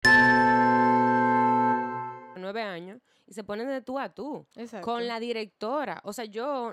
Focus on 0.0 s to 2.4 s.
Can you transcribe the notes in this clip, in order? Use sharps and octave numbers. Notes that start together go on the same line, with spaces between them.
B2 A4 C5 A6